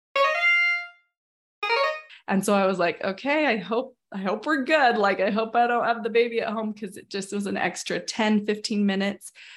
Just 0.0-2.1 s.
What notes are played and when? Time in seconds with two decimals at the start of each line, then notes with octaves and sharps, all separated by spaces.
0.16 C#5
0.24 D#5
0.35 F5
1.63 G#4
1.70 A#4
1.76 C#5
1.84 D#5